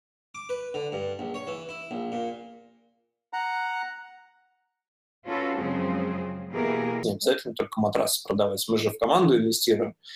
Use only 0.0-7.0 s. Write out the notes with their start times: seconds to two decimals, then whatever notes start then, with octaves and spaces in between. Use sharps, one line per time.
0.35 D6
0.49 B4
0.74 D3
0.92 G2
1.19 A#1
1.34 C#5
1.47 E3
1.69 E4
1.91 A#1
2.12 A#2
3.33 F#5 A#5
5.25 C#4 F4 F#4 A4 B4
5.56 F#2 C#3 F3 G#3 C4 G#4
6.50 B2 E3 A#3 G4 G#4 A#4